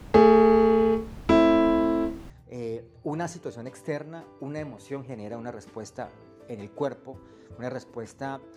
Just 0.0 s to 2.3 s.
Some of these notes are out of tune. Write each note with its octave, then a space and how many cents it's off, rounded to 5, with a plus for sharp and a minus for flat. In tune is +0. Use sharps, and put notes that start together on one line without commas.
A3 +25 G#4 +0
A3 +0 C4 +15 E4 +0